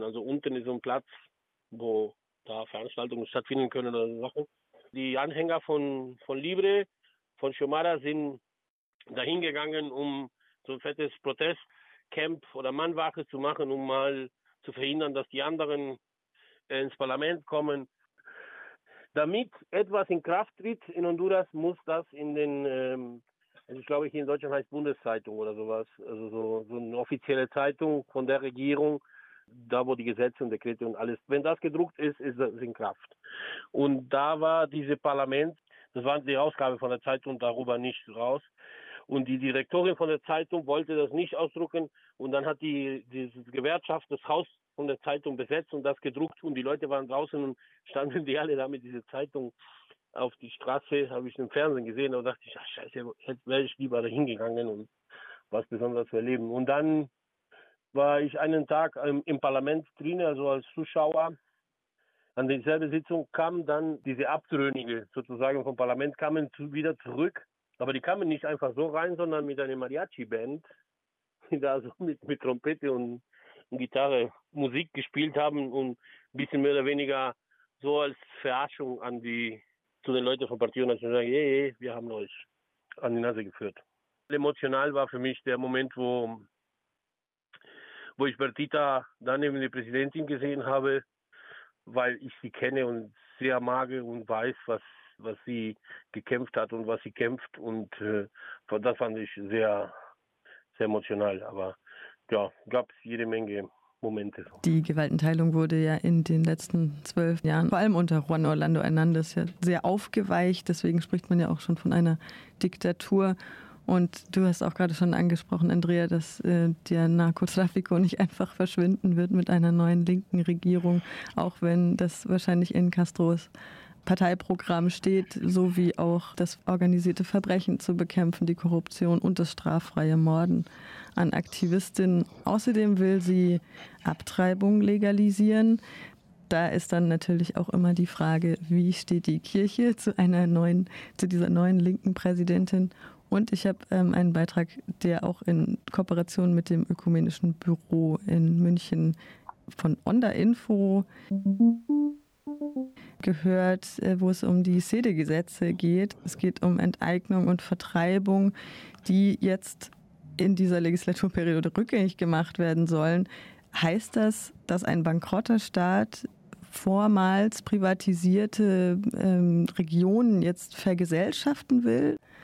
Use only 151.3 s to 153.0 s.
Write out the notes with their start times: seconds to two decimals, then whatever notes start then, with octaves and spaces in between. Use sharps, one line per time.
151.31 G3
151.45 G3
151.60 A#3
151.89 D4
152.47 D4
152.61 D4
152.76 C4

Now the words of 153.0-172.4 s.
gehört, äh, wo es um die Sede-Gesetze geht. Es geht um Enteignung und Vertreibung, die jetzt in dieser Legislaturperiode rückgängig gemacht werden sollen. Heißt das, dass ein bankrotter Staat vormals privatisierte ähm, Regionen jetzt vergesellschaften will?